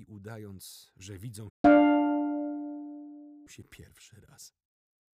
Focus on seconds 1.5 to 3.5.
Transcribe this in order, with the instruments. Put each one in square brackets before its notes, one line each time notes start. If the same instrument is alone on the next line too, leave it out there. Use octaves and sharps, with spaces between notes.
[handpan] D4 F5